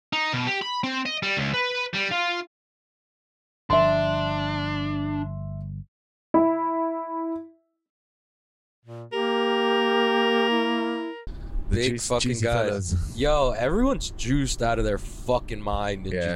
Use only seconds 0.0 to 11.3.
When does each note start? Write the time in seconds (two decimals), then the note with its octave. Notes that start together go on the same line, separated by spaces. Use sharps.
0.13 D#4
0.34 B2
0.48 G4
0.62 B5
0.84 C4
1.05 D#5
1.23 G3
1.37 C#2
1.54 B4
1.95 G3
2.12 F4
3.70 G1 F3 D4 E5 C6
6.34 E4 E5
8.85 A#2
9.12 A#3 G4 A#4
10.51 E4